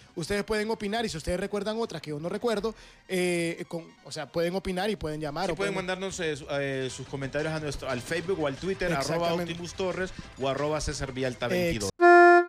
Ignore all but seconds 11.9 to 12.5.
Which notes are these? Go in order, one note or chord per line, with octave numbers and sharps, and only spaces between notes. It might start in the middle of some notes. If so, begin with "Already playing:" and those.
F4